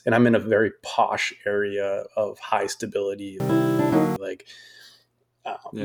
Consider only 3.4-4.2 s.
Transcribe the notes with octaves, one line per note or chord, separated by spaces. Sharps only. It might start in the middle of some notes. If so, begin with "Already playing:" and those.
Already playing: C3 D#3 G3 C4
E4
D4
D3 F#3 A#3 D#4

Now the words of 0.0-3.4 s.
And I'm in a very posh area of high stability.